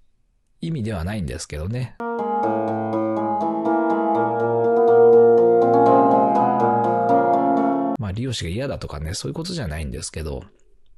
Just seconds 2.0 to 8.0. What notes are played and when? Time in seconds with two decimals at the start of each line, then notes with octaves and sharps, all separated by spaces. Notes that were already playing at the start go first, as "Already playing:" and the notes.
Already playing: A#3
2.19 G#3
2.43 A2
2.68 A2
2.93 A2
3.16 G#3
3.41 E3 A3
3.65 E3 A#3
3.90 G#3 A3
4.15 A#2 A#3
4.40 A#2
4.64 A#2
4.76 B3
4.88 A#2 A#3
5.13 A#2
5.38 F3
5.61 A#2 C4
5.73 C#4
5.86 C3 G#3 C4
6.11 G#3
6.35 B2 G#3 B3
6.60 A#2
6.84 F3
7.09 C#3 A#3
7.33 A3
7.57 A3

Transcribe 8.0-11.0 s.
まあ、利用師が嫌だとかね、そういうことじゃないんですけど、